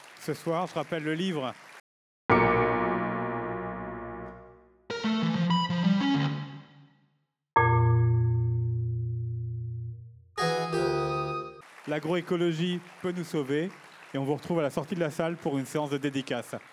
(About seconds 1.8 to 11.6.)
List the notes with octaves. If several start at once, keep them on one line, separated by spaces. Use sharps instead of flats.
B1 A#2 A#4 D6 C#7
A#4
A3
E3
F3
B5
F3
G3
C#4
D2
F2 A#2
E3 F#4 G#4 D#6 A#6
D2 F4 G4 A#4